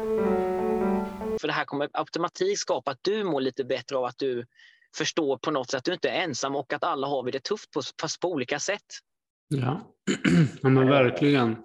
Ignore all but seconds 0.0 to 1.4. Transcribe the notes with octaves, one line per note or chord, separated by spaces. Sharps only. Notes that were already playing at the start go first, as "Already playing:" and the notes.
Already playing: A3
G3
F#3
A3
A3
G3
A3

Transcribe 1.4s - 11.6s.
För det här kommer automatiskt skapa att du mår lite bättre av att du förstår på något sätt att du inte är ensam och att alla har vi det tufft på, fast på olika sätt. Ja, ja men verkligen.